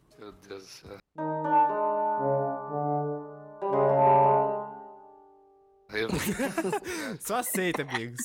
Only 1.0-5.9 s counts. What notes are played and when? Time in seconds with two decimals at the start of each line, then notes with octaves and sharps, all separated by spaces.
1.18 D#3 D#4
1.44 D4
1.69 G#3
2.20 C#3
2.71 D3
3.62 G3
3.72 C#3 G#3
3.89 A3
4.06 G3
4.23 G#3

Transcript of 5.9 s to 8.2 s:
Eu... Só aceita, Bigos.